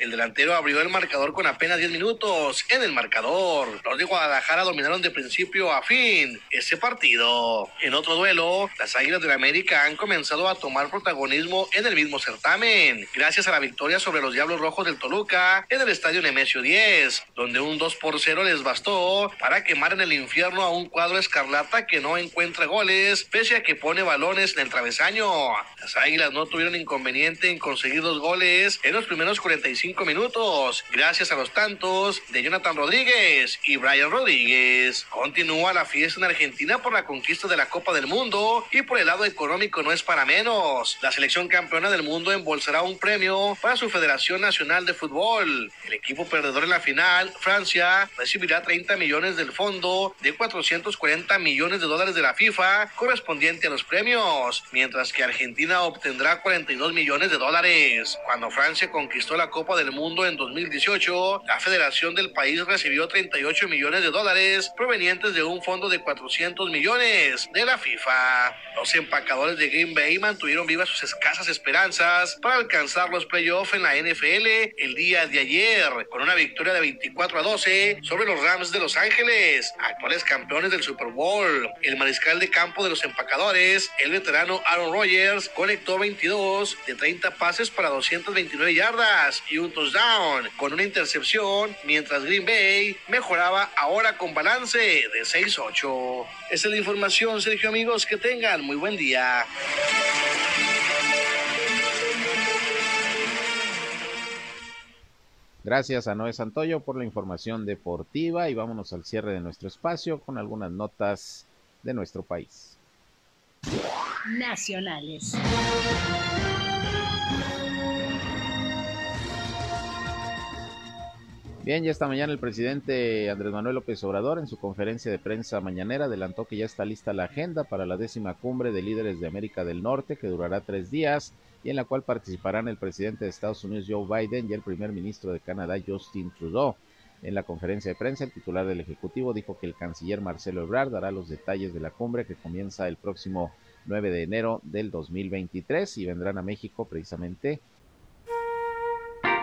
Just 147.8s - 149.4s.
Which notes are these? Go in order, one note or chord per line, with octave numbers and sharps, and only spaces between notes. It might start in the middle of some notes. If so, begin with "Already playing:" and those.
A#4
F4 G4 A#4 D6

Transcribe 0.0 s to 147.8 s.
El delantero abrió el marcador con apenas 10 minutos en el marcador. Los de Guadalajara dominaron de principio a fin ese partido. En otro duelo, las Águilas de la América han comenzado a tomar protagonismo en el mismo certamen, gracias a la victoria sobre los Diablos Rojos del Toluca en el estadio Nemesio 10, donde un 2 por 0 les bastó para quemar en el infierno a un cuadro escarlata que no encuentra goles, pese a que pone balones en el travesaño. Las Águilas no tuvieron inconveniente en conseguir dos goles en los primeros 45 minutos, gracias a los tantos de Jonathan Rodríguez y Brian Rodríguez. Continúa la fiesta en Argentina por la conquista de la Copa del Mundo y por el lado económico no es para menos. La selección campeona del mundo embolsará un premio para su Federación Nacional de Fútbol. El equipo perdedor en la final, Francia, recibirá 30 millones del fondo de 440 millones de dólares de la FIFA correspondiente a los premios, mientras que Argentina obtendrá 42 millones de dólares. Cuando Francia conquistó la Copa del Mundo en 2018, la Federación del país recibió 38 millones de dólares provenientes de un fondo de 400 millones de la FIFA. Los empacadores de Green Bay mantuvieron vivas sus escasas esperanzas para alcanzar los playoffs en la NFL el día de ayer, con una victoria de 24 a 12 sobre los Rams de Los Ángeles, actuales campeones del Super Bowl. El mariscal de campo de los empacadores, el veterano Aaron Rodgers, conectó 22 de 30 pases para 229 yardas y un touchdown, con una intercepción, mientras mientras Green Bay mejoraba ahora con balance de 6-8. Esa es la información, Sergio amigos, que tengan muy buen día. Gracias a Noé Santoyo por la información deportiva y vámonos al cierre de nuestro espacio con algunas notas de nuestro país. Nacionales. Bien, ya esta mañana el presidente Andrés Manuel López Obrador en su conferencia de prensa mañanera adelantó que ya está lista la agenda para la décima cumbre de líderes de América del Norte que durará tres días y en la cual participarán el presidente de Estados Unidos Joe Biden y el primer ministro de Canadá Justin Trudeau. En la conferencia de prensa, el titular del Ejecutivo dijo que el canciller Marcelo Ebrard dará los detalles de la cumbre que comienza el próximo 9 de enero del 2023 y vendrán a México precisamente